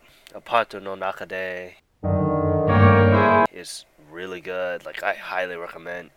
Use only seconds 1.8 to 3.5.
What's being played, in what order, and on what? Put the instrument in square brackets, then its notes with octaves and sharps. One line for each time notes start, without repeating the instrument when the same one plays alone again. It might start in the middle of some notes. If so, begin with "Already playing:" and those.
[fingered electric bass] F#2 [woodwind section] D3 D#3
[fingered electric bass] G2 A3 [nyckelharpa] A#3 G5 [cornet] C#5
[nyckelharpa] E4 G#4 [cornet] C5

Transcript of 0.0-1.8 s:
Aparto no Nakade